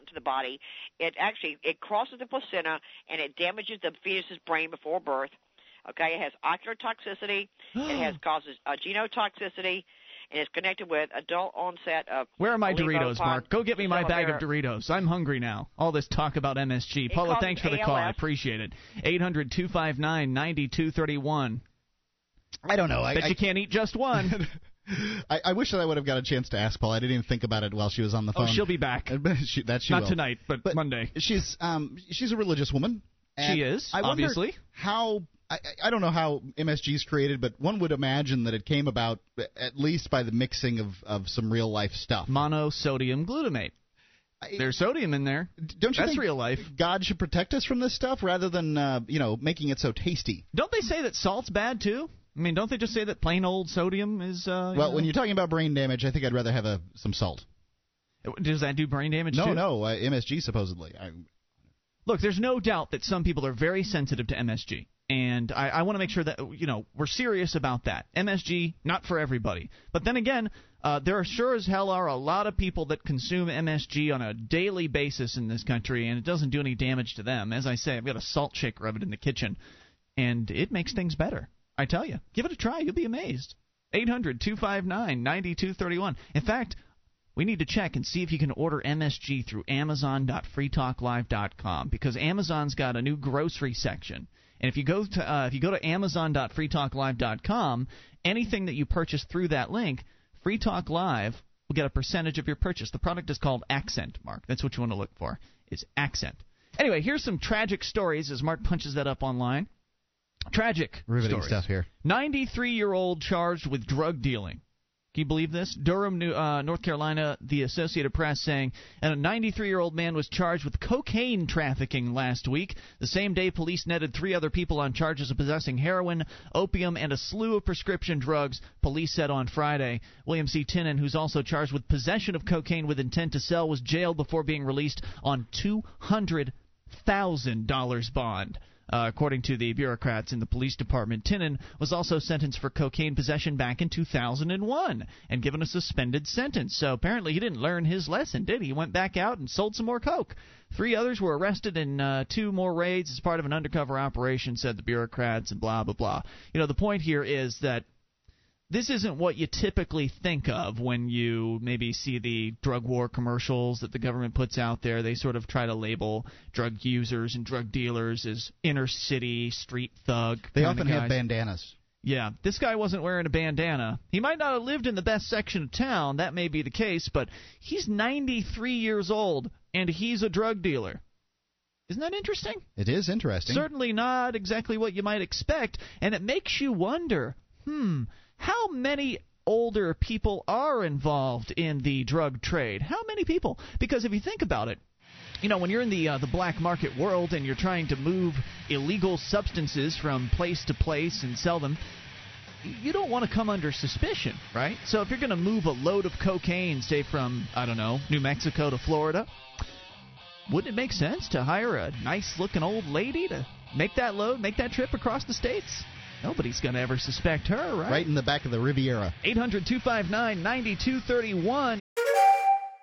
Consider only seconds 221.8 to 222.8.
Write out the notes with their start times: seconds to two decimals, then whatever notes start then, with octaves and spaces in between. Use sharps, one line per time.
221.97 A#4
222.06 C#5
222.15 G5